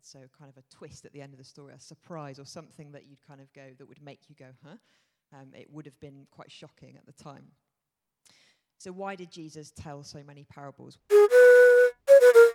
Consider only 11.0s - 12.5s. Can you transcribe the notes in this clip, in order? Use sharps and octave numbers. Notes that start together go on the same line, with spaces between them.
G#4
B4
C#5
B4
A#4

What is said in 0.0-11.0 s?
So, kind of a twist at the end of the story, a surprise, or something that you'd kind of go, that would make you go, huh? Um, it would have been quite shocking at the time. So, why did Jesus tell so many parables?